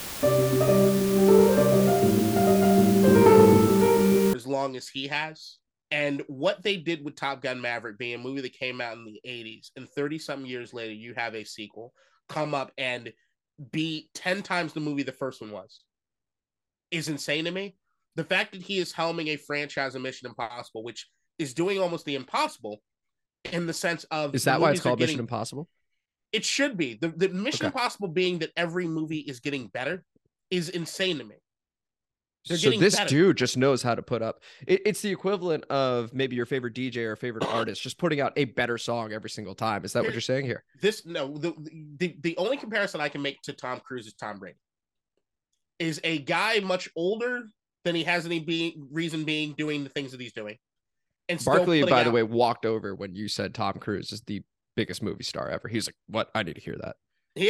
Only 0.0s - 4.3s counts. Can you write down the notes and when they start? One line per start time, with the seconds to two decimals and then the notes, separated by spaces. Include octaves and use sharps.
0.22 C3 D5
0.38 C3
0.53 C3
0.61 D#5
0.68 G3 D5
0.83 G3
0.98 G3
1.12 G3
1.18 G4
1.27 G3 A4
1.38 A#4
1.43 G3 C5
1.57 C3 D5
1.72 G3 D#5
1.87 G3 F5
2.02 A2
2.17 A2
2.32 G3 F5
2.47 G3 D#5
2.62 G3 F5
2.78 A2
2.92 G3
3.03 A2 C5
3.15 A#4
3.22 G3 A4
3.37 A2
3.52 A2
3.67 G3
3.81 G3 A#4
3.96 G3
4.12 G3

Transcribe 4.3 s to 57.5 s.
as long as he has. And what they did with Top Gun Maverick being a movie that came out in the 80s, and 30 some years later, you have a sequel come up and be 10 times the movie the first one was, is insane to me. The fact that he is helming a franchise of Mission Impossible, which is doing almost the impossible in the sense of Is that why it's called getting- Mission Impossible? it should be. The, the Mission Okay. Impossible being that every movie is getting better is insane to me. They're so this better. dude just knows how to put up. It, it's the equivalent of maybe your favorite DJ or favorite artist just putting out a better song every single time. Is that what you're saying here? This no, the, the the only comparison I can make to Tom Cruise is Tom Brady. Is a guy much older than he has any being reason being doing the things that he's doing. And Barkley, by the way, walked over when you said Tom Cruise is the biggest movie star ever. He's like, "What? I need to hear that." he